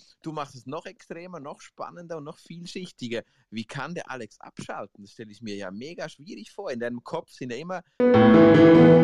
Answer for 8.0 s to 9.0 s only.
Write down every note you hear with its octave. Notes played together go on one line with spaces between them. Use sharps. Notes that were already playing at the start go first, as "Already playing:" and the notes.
Already playing: B3
A2
E3
E3
B3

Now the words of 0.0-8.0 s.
Du machst es noch extremer, noch spannender und noch vielschichtiger. Wie kann der Alex abschalten? Das stelle ich mir ja mega schwierig vor. In deinem Kopf sind ja immer